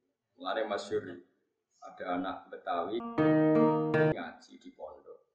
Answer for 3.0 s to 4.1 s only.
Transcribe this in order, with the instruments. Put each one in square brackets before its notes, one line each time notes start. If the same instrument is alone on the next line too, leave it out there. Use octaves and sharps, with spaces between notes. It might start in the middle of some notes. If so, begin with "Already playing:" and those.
Already playing: [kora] A#3
[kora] D#3 [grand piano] D#4
[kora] A#3
D#3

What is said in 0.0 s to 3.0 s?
mulai masyur ada anak Betawi